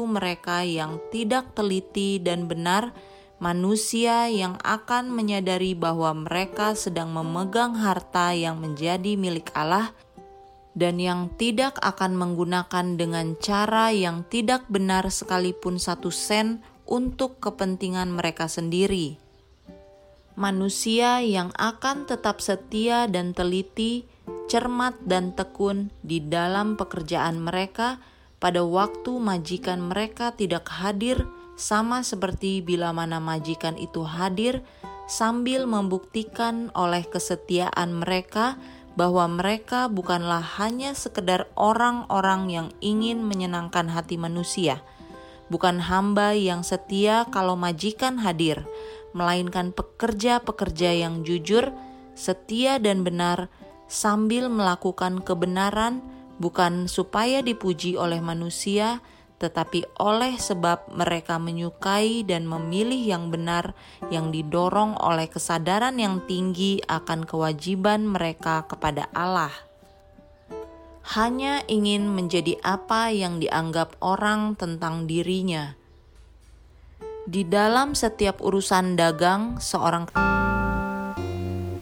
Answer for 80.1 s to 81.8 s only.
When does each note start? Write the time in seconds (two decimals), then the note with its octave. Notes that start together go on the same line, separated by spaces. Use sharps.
80.15 A1 G3 C4 A5 D6 F6
81.17 F#2 F4